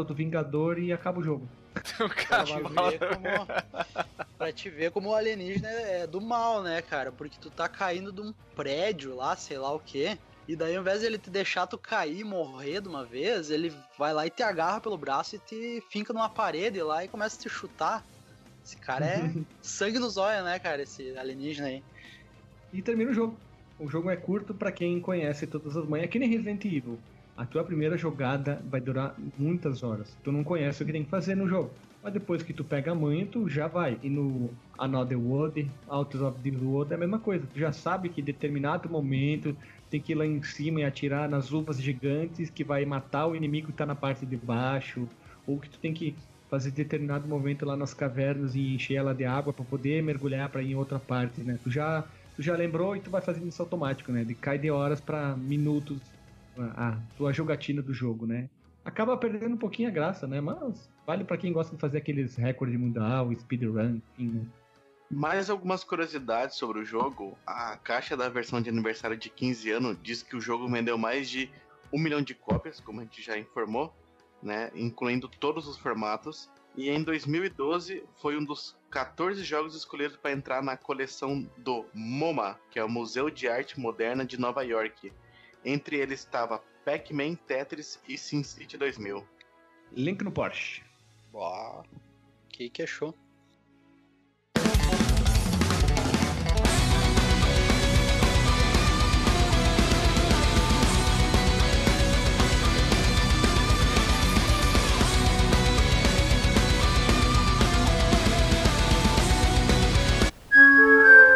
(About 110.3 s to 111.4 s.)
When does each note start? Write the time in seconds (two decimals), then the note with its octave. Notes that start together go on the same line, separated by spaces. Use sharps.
110.52 C#4 G#6
110.78 A4
110.98 G#6
111.02 C5 G6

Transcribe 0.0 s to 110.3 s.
do Vingador e acaba o jogo. o Pra te, cavalo. ver como, pra te ver como o alienígena é do mal, né, cara? Porque tu tá caindo de um prédio lá, sei lá o quê. E daí, ao invés de ele te deixar tu cair e morrer de uma vez, ele vai lá e te agarra pelo braço e te finca numa parede lá e começa a te chutar. Esse cara é sangue nos olhos, né, cara? Esse alienígena aí. E termina o jogo. O jogo é curto pra quem conhece todas as manhas, é que nem Resident Evil. A tua primeira jogada vai durar muitas horas. Tu não conhece o que tem que fazer no jogo. Mas depois que tu pega a manha, tu já vai. E no Another World, Out of the World é a mesma coisa. Tu já sabe que em determinado momento tem que ir lá em cima e atirar nas uvas gigantes que vai matar o inimigo que tá na parte de baixo. Ou que tu tem que fazer determinado momento lá nas cavernas e encher ela de água para poder mergulhar para ir em outra parte, né? Tu já tu já lembrou e tu vai fazendo isso automático, né? De cai de horas para minutos a, tua jogatina do jogo, né? Acaba perdendo um pouquinho a graça, né? Mas vale para quem gosta de fazer aqueles recordes mundial, speedrun, enfim, né? Mais algumas curiosidades sobre o jogo. A caixa da versão de aniversário de 15 anos diz que o jogo vendeu mais de um milhão de cópias, como a gente já informou, né? Incluindo todos os formatos. E em 2012 foi um dos 14 jogos escolhidos para entrar na coleção do MoMA, que é o Museu de Arte Moderna de Nova York. Entre eles estava Pac-Man, Tetris e SimCity 2000. Link no Porsche. Boa. Que que achou?